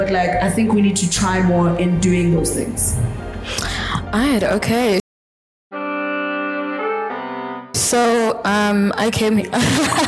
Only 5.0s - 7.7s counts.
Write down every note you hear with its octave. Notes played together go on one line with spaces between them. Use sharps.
G3 C4 D4
G#3 G4 A4
C3 G3 B3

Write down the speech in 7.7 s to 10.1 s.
So um, I came.